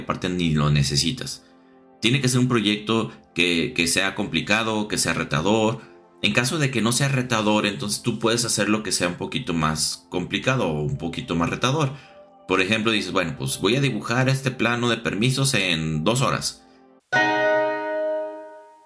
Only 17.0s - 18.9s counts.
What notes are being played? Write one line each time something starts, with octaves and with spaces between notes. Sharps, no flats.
D#4 G#4 F#5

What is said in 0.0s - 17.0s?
aparte ni lo necesitas. Tiene que ser un proyecto que, sea complicado, que sea retador. En caso de que no sea retador, entonces tú puedes hacer lo que sea un poquito más complicado o un poquito más retador. Por ejemplo, dices, bueno, pues voy a dibujar este plano de permisos en dos horas